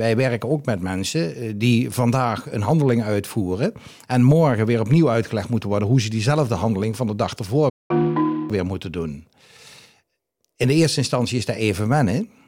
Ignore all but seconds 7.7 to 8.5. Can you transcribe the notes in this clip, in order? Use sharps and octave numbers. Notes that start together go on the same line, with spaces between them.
D#3 A#3 D4 F4
D#4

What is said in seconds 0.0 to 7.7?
wij werken ook met mensen eh, die vandaag een handeling uitvoeren en morgen weer opnieuw uitgelegd moeten worden hoe ze diezelfde handeling van de dag ervoor